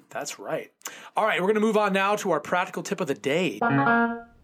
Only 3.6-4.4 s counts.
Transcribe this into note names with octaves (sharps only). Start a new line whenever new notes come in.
A#3
C#3
C#4
A#3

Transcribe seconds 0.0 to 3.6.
That's right. All right, we're going to move on now to our practical tip of the day.